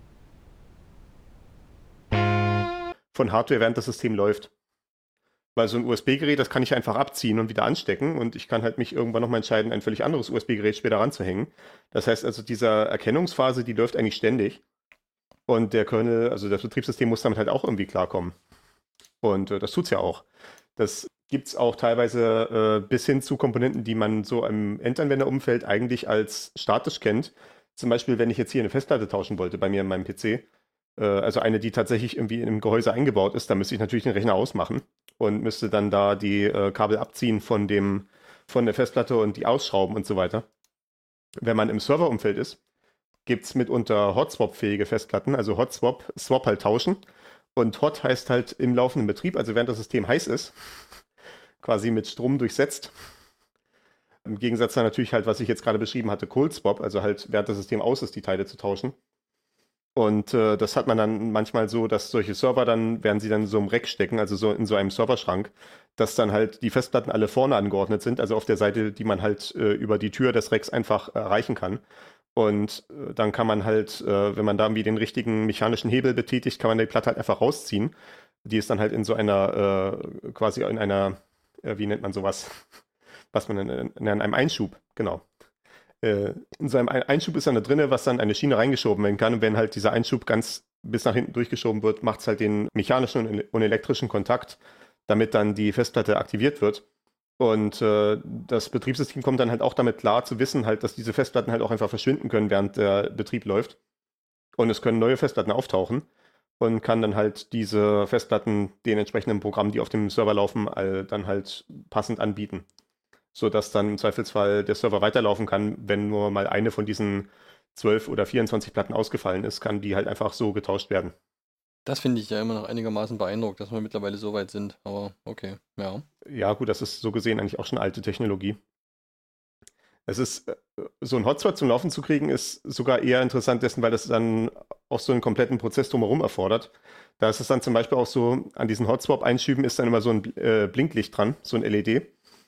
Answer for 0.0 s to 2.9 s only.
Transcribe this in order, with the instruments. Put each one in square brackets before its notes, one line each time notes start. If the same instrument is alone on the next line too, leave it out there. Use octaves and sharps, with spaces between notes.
[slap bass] G#2 [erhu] F4